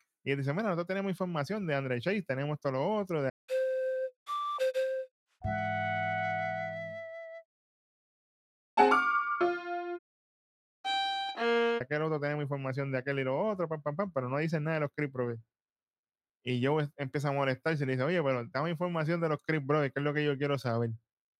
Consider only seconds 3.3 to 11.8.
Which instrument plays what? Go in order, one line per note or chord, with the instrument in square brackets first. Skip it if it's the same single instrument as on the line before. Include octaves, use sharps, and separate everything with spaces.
[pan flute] C5
D6
C5
C5
[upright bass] G#2 E3 [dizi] E5 [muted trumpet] F#5
[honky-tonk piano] C4 G#4 F#5 G#5 A5
C#6 D6 F6
F4
[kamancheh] G5
A#3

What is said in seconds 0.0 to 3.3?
Y él dice, mira, nosotros tenemos información de Andre Chase, tenemos esto, lo otro, de